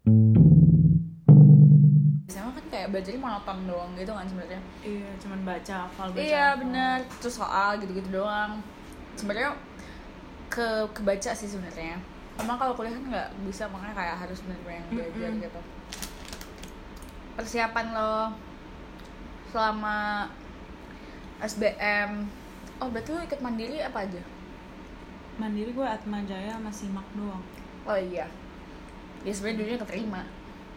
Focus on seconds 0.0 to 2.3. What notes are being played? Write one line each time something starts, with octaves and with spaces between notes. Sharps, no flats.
A2
G#1 D2 D3 E3
B2 D3 D#3 G3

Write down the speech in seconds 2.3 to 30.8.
SMA kan kayak belajarnya monoton doang gitu kan sebenarnya. Iya cuman baca hafal baca iya bener. Terus soal gitu-gitu doang. Sebenarnya ke kebaca sih sebenarnya. Emang kalau kuliah kan nggak bisa makanya kayak harus bener-bener yang belajar Mm-mm. gitu. Persiapan lo selama SBM oh berarti lo ikut mandiri apa aja mandiri gue Atma Jaya masih mak doang. Oh iya. Ya sebenarnya dulunya keterima.